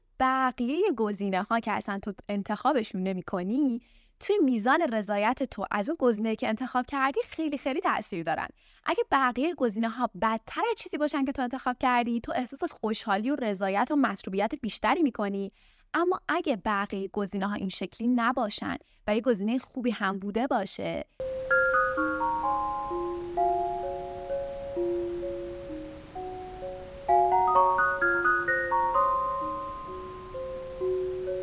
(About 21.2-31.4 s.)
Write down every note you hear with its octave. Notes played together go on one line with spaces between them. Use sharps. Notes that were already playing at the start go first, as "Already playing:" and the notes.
Already playing: C5
C5 F6 G#6
D#6 F#6
D#4 C#6 F6
A#5 C#6
C#5 G#5 C6
F4
F#4 F5 G#5
C#5
C#5
F4
C#5
D#4
F#4 F#5
C#5
F#4 F5 G#5
F#5 A#5
D#6
C#5 A#5 C#6
D#6 F#6
F4 F6 G#6
D#6 F#6
C5 F#6 A#6
A#5 C#6
C#5 C6 D#6
D#4
F#4
C5
F#4
C#5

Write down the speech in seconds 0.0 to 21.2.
بقیه گزینه ها که اصلا تو انتخابشون نمی کنی توی میزان رضایت تو از اون گزینه که انتخاب کردی خیلی خیلی تاثیر دارن. اگه بقیه گزینه ها بدتر چیزی باشن که تو انتخاب کردی تو احساس خوشحالی و رضایت و مطلوبیت بیشتری می‌کنی. اما اگه بقیه گزینه ها این شکلی نباشن و یه گزینه خوبی هم بوده باشه